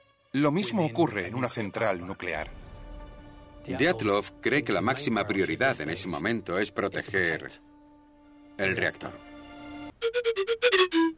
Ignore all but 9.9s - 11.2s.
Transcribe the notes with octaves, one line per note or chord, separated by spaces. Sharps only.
A#4
B4
A#4
G4
A#4
B4
G4
F#4
E4